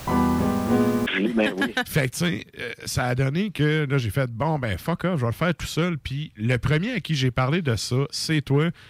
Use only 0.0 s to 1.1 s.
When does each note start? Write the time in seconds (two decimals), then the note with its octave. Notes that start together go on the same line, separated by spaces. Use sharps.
0.07 E2 B2 G3 B3 B5
0.37 G#2 G3 B3
0.67 A#2 G#3 B3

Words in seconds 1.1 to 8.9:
Ben ben oui. Fait que, tu sais, euh, ça a donné que là, j'ai fait bon, ben, fuck off, je vais le faire tout seul. Puis le premier à qui j'ai parlé de ça, c'est toi.